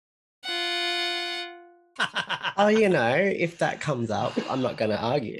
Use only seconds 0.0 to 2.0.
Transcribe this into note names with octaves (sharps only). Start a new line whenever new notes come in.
F4 F#5